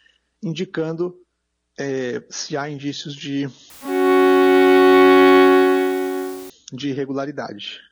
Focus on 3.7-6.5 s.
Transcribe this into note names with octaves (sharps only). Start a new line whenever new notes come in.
C#4 F#4